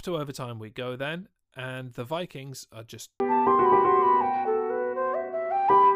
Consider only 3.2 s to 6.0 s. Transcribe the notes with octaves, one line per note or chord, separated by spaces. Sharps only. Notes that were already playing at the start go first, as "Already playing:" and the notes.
Already playing: B3 G4
A5
G4 C6
F#4
B5
G4
F#4 C6
B5
G5
A4
B4
C5
E5
E5
G5
G4 B5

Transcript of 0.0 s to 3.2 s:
to overtime we go then, and the Vikings are just